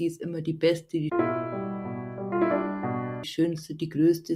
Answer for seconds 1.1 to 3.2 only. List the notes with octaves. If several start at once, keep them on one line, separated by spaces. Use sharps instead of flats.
F4
B2 E4
G3
B2
G3
F4
E4
G3 D4
B2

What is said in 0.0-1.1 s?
ist immer die Beste, die